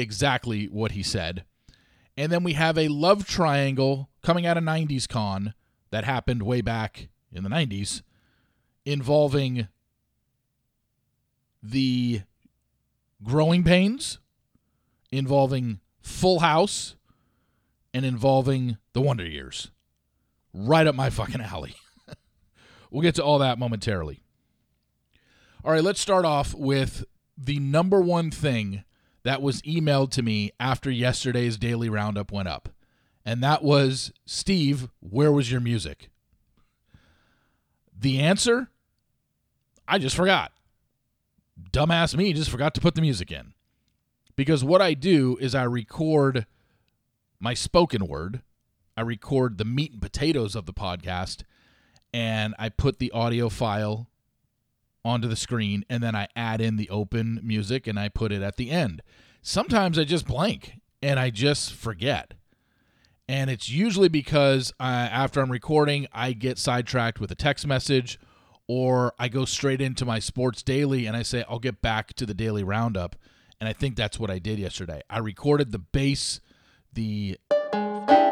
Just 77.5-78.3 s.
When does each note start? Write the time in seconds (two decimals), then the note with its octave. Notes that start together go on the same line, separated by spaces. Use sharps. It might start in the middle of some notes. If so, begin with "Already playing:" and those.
77.51 D5
77.73 G#3
78.08 C#4 D4 E4 G4 G#4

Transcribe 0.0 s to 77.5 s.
exactly what he said. And then we have a love triangle coming out of 90s Con that happened way back in the 90s involving the growing pains, involving Full House, and involving the Wonder Years. Right up my fucking alley. we'll get to all that momentarily. All right, let's start off with the number one thing that was emailed to me after yesterday's daily roundup went up. And that was Steve, where was your music? The answer I just forgot. Dumbass me just forgot to put the music in. Because what I do is I record my spoken word, I record the meat and potatoes of the podcast, and I put the audio file onto the screen and then I add in the open music and I put it at the end. Sometimes I just blank and I just forget. And it's usually because uh, after I'm recording, I get sidetracked with a text message or I go straight into my sports daily and I say, I'll get back to the daily roundup. And I think that's what I did yesterday. I recorded the base, the